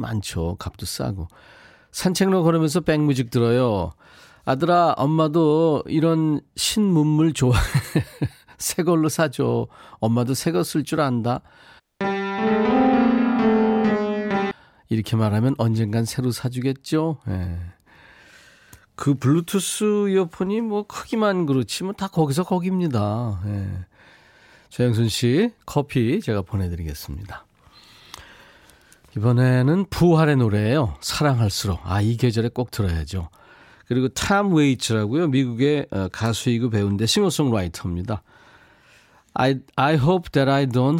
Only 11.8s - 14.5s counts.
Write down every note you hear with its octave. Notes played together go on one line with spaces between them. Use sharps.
G3
A3
G#3
B3
C4
A#3
A3
G#3
G3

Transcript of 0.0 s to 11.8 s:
많죠. 값도 싸고. 산책로 걸으면서 백뮤직 들어요. 아들아, 엄마도 이런 신문물 좋아해. 새 걸로 사줘. 엄마도 새거쓸줄 안다.